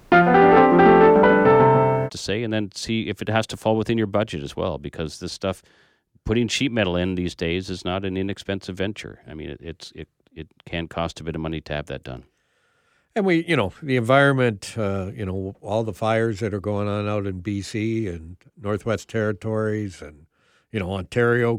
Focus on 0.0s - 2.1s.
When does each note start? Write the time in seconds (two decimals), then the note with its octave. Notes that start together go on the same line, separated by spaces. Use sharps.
0.12 F3 F4
0.26 B3
0.34 G4
0.42 D4
0.52 A4
0.56 C4 G4
0.72 F3
0.79 G4
0.85 A3
1.00 D4 A4
1.16 G3
1.23 B4
1.30 D4
1.45 C3 A4
1.59 C3
1.75 C3